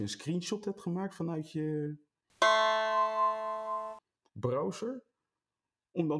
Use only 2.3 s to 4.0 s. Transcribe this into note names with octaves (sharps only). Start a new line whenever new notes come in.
A3 C6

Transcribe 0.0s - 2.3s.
een screenshot hebt gemaakt vanuit je